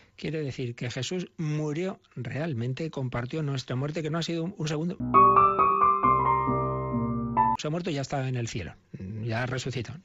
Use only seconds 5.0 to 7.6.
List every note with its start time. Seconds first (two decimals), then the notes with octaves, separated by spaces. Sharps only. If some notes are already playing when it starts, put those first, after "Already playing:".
Already playing: B1
5.14 G3 C#6 D#6
5.36 D6 E6
5.58 G3 C#6 D#6
5.81 C6 D6
6.03 C2 C6 D6
6.19 B5
6.25 A#5 C6
6.47 C2
6.91 A#2
7.37 A5 B5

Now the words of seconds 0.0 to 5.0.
quiere decir que Jesús murió realmente, compartió nuestra muerte, que no ha sido un segundo,